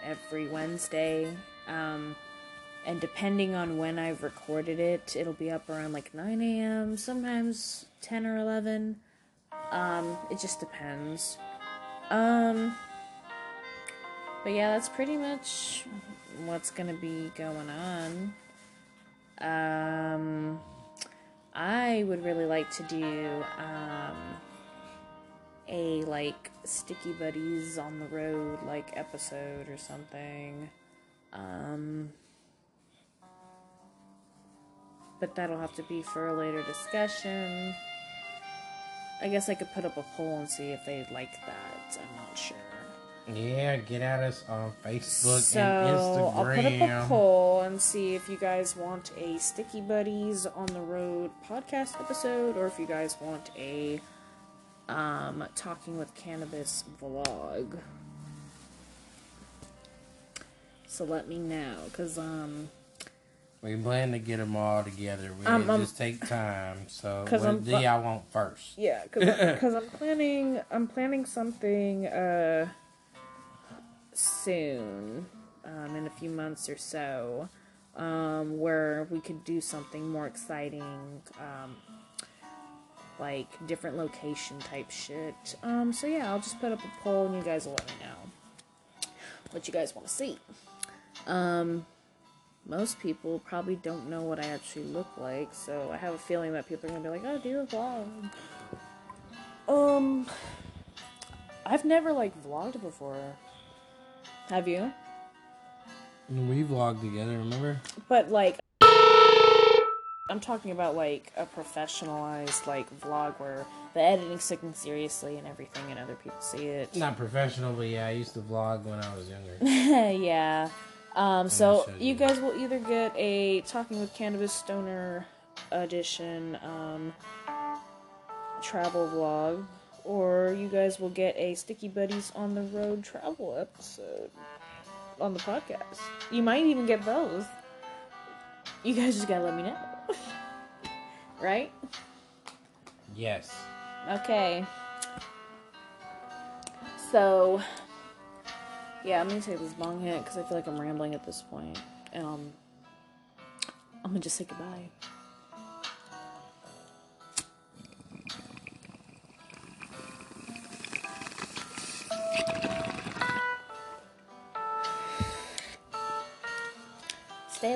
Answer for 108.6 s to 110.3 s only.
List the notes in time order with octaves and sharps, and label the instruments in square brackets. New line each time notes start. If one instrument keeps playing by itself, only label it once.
[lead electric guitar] A4 A#4 [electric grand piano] E6